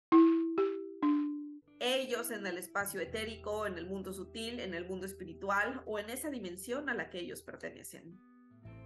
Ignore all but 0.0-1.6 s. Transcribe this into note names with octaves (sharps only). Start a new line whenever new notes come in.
E4
G4
D4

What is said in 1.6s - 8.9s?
ellos en el espacio etérico, en el mundo sutil, en el mundo espiritual o en esa dimensión a la que ellos pertenecen.